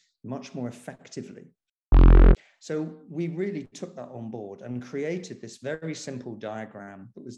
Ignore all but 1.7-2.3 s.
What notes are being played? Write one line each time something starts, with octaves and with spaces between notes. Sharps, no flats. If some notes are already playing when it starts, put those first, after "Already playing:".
F1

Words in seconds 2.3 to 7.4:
So we really took that on board and created this very simple diagram that was